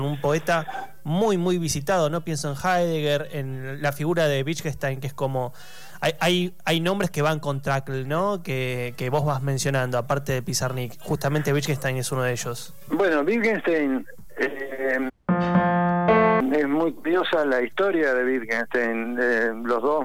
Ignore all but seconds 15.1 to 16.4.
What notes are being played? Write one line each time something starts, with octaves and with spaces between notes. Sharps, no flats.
F3
F3
A3